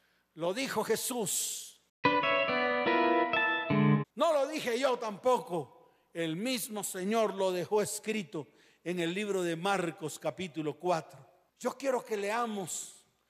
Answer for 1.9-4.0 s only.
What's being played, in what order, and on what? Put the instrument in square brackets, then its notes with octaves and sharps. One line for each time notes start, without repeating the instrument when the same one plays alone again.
[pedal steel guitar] D4 B4
C#5 E5
B3 D5
E4 F4 A#4 B4
E5 A5
D3 G#3